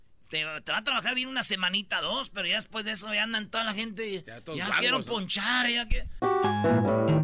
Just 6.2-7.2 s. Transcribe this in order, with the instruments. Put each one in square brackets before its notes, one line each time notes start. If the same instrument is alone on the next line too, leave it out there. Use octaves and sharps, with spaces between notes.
[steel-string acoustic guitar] F#4 G4
[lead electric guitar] G#2 G#5
[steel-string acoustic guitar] A#2 E3
A2 G3
[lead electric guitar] D#3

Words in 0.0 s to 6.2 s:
Te, va a trabajar bien una semanita, dos, pero ya después de eso ya andan toda la gente. Ya, quiero ponchar, ya que.